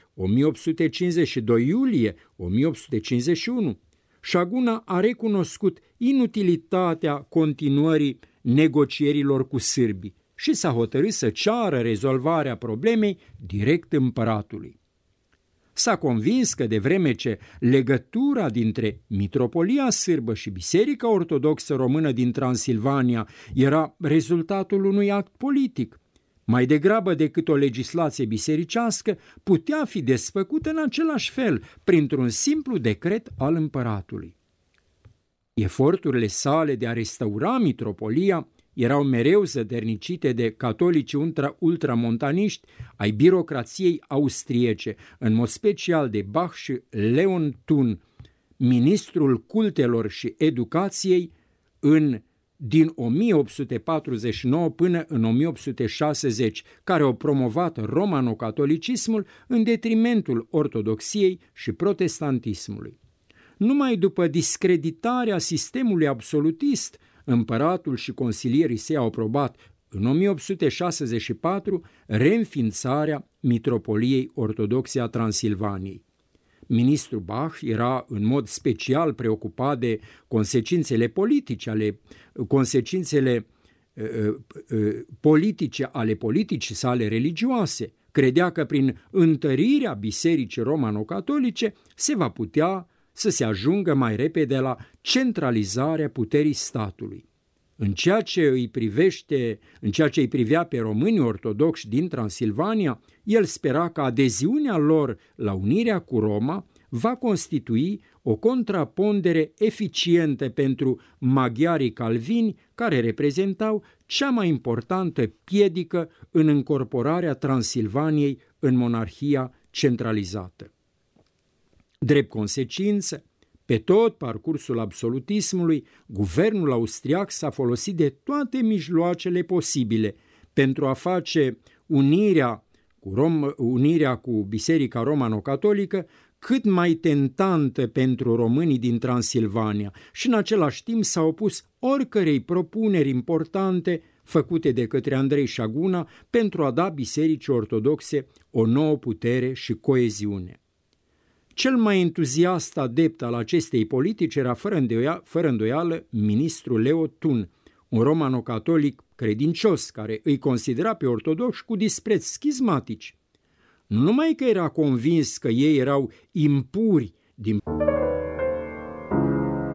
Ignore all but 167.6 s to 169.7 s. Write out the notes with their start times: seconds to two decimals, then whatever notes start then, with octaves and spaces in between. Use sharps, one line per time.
167.67 D#2 D#3 A4
167.80 D5
167.88 C#5
167.96 C5
168.02 B4
168.39 C5
169.11 C#2 C#3 E3